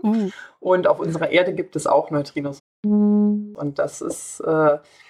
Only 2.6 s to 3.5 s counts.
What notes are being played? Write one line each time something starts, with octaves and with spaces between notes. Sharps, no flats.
G#3